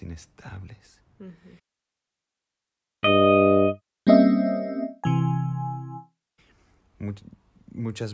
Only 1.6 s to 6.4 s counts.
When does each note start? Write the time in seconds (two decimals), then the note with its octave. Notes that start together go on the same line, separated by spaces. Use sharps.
3.04 G2 D#5
4.07 G3 A#3 C4 C#4 D#5 E5
5.04 C3 E3 G#5